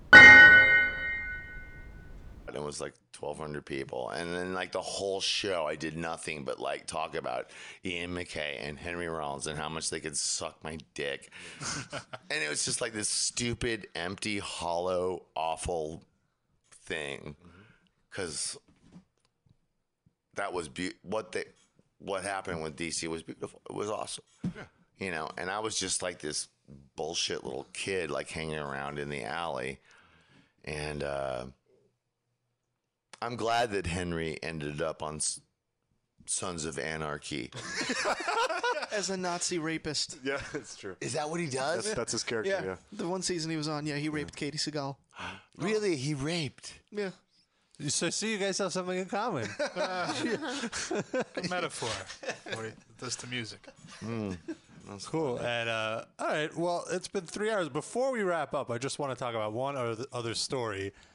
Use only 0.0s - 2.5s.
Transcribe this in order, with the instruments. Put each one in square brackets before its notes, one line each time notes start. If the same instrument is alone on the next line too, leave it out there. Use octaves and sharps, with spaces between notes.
[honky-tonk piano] F#6 A#6 C7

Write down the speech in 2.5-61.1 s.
And it was like 1,200 people. And then like the whole show, I did nothing but like talk about Ian MacKaye and Henry Rollins and how much they could suck my dick. and it was just like this stupid, empty, hollow, awful thing. Mm-hmm. Because that was be- what they what happened with DC was beautiful. It was awesome. You know, and I was just like this bullshit little kid like hanging around in the alley. And uh I'm glad that Henry ended up on S- Sons of Anarchy. As a Nazi rapist. Yeah, it's true. Is that what he does? That's, that's his character. Yeah, Yeah. the one season he was on, yeah, he raped Katey Sagal. Really? He raped? Yeah. So see, you guys have something in common. Good metaphor. What it does to music. cool. And uh, all right, well, it's been three hours. Before we wrap up, I just want to talk about one other, other story,